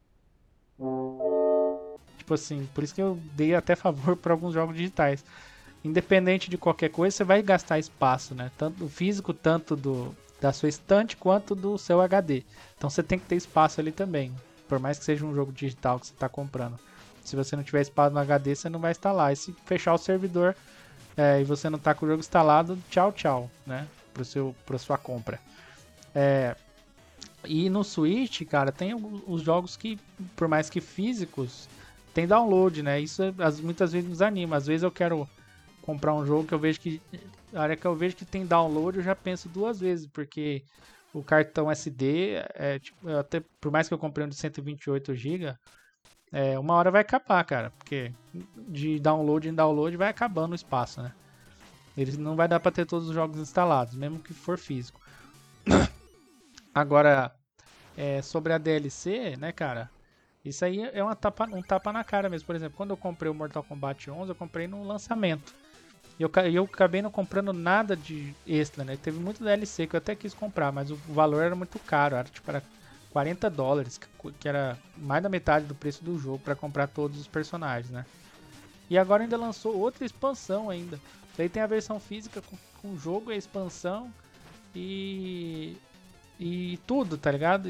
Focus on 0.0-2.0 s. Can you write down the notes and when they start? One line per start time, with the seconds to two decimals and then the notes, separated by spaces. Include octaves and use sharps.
0.80 C3
1.20 C#4 F#4 A4 D#5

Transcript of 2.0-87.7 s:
Tipo assim, por isso que eu dei até favor para alguns jogos digitais. Independente de qualquer coisa, você vai gastar espaço, né? Tanto físico, tanto do da sua estante quanto do seu HD. Então você tem que ter espaço ali também. Por mais que seja um jogo digital que você está comprando. Se você não tiver espaço no HD, você não vai instalar. E se fechar o servidor é, e você não está com o jogo instalado, tchau, tchau, né? Para seu, sua compra. É, e no Switch, cara, tem os jogos que, por mais que físicos, tem download, né? Isso muitas vezes nos anima. Às vezes eu quero comprar um jogo que eu vejo que. A que eu vejo que tem download, eu já penso duas vezes, porque o cartão SD, é, tipo, até por mais que eu comprei um de 128 GB, é, uma hora vai acabar, cara. Porque de download em download vai acabando o espaço, né? Ele não vai dar para ter todos os jogos instalados, mesmo que for físico. Agora, é, sobre a DLC, né, cara? Isso aí é uma tapa, um tapa na cara mesmo. Por exemplo, quando eu comprei o Mortal Kombat 11, eu comprei no lançamento. E eu, eu acabei não comprando nada de extra, né? Teve muito DLC que eu até quis comprar, mas o valor era muito caro. Era tipo, era 40 dólares, que era mais da metade do preço do jogo para comprar todos os personagens, né? E agora ainda lançou outra expansão ainda. Daí tem a versão física com, o jogo, a expansão e e tudo, tá ligado?